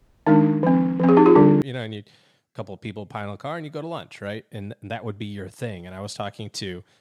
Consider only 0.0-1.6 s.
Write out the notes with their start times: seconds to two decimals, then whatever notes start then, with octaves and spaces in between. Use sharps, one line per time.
0.27 D#3 G#3 D4 D#4
0.63 F3 C4
1.00 F3 C4
1.09 G#4
1.17 D#4 G4
1.26 F4 G#4
1.35 D3 G3 D4